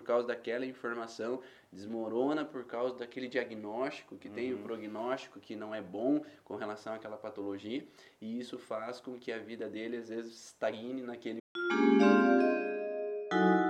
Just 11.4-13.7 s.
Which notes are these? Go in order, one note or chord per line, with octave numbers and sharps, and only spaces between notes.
F4
G#3 A#3 C#4 D4 G4 G#4
C4 F4 G4 D5 F5
G#4 D#5
F#3 D#4 E4 F#4 A4 G#5